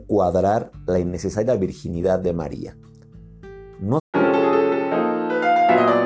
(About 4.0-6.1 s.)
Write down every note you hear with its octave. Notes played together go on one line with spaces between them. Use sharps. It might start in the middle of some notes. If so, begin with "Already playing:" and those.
C3 F3 G#3 C#4 A#4
A4
A4
G#4
A4
A4
F3 A#3 D#4
B4
F5
F5
A#2 F#3 B3 E5
D#5
D5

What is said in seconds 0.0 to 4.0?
cuadrar la innecesaria virginidad de María. No